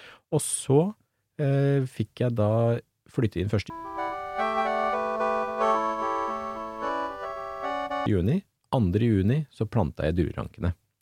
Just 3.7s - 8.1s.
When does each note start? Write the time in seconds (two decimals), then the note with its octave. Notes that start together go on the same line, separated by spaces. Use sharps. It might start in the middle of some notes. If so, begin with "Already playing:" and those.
Already playing: E4
3.84 G4
3.97 D5 F#5
4.11 G4
4.38 A3 E5 G5
4.57 G5
4.65 G4 D5 F#5
4.92 A3 B4
5.19 G4 B4
5.47 A3
5.60 A4 C#5
5.74 E4
6.01 G4
6.28 A3
6.55 E4
6.81 C#4 B4 D5
7.09 G4
7.22 C#5 E5
7.36 G4
7.63 C#4 D5 F#5
7.90 C#4 D5 F#5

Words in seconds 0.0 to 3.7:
Og så eh, fikk jeg da flytte inn 1.